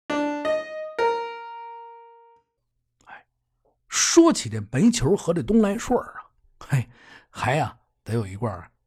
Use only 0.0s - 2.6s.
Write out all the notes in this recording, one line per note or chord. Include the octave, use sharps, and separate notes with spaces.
D4
D#5
A#4